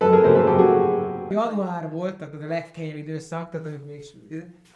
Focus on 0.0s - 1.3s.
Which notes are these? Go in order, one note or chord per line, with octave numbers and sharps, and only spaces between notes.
F#2 A4 B4
G#4 A#4
C#3 F#3 A#3 A#4 C5
A4 B4
F#2 G4 A4
F#4 G#4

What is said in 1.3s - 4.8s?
Január volt, tehát az a legkenyebb időszak, tehát amikor még,